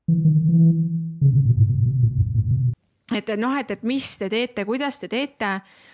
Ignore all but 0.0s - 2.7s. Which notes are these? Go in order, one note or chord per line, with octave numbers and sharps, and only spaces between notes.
E3
D#3
E3
C#3
B2
A#2
G#2
B2
B2
A#2
F#2
A#2
B2